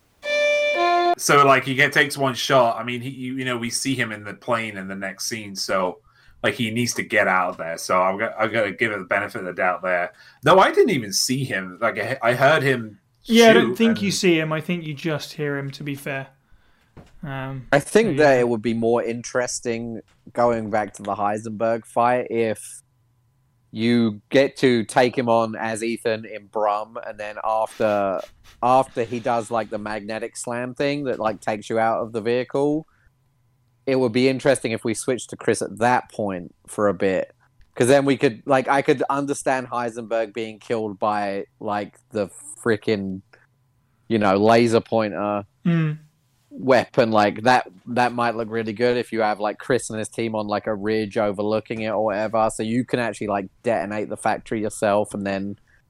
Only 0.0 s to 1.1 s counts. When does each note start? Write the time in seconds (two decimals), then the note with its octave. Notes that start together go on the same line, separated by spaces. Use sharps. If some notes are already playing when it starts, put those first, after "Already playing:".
0.25 D5
0.76 F4